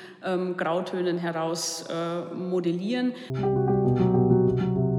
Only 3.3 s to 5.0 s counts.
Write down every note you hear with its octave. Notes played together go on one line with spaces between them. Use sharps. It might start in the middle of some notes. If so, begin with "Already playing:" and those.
Already playing: C3
G3
G4
C3 F#4
G3 G4
B2
F#3
B2 G4
F#3 F#4
C3
F#3
C3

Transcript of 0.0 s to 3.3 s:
ähm, Grautönen heraus äh, modellieren.